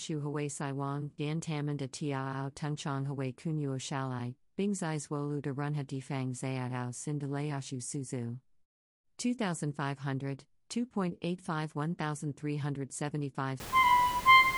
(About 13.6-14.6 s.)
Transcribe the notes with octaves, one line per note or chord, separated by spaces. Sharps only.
C6
B5
C6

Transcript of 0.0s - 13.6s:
Shu Hui Sai Wang, Dan Taman de Tiao Tung Chong Hui Kunyuo Shalai, Bing Zai Zwolu de Runha Defang Zayatao Sin de Layashu Suzu. 2500, 2.85 1375